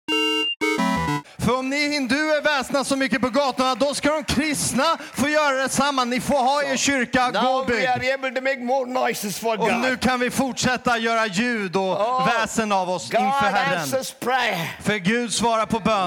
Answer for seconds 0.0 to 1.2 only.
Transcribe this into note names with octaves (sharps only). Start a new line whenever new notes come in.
D#4 A4 F7
D#4 G#4 A4 C#7
F#3 A3 C4 B5
D#2 E3
D3 D4